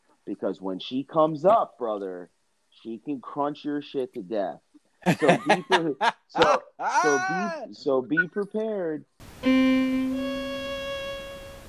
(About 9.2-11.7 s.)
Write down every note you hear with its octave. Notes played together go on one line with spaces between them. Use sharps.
C4
C#5